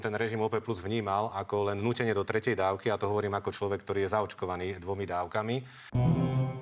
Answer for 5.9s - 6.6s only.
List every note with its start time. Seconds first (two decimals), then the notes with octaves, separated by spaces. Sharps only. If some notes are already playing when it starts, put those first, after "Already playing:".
5.95 B2
6.05 E3
6.15 C3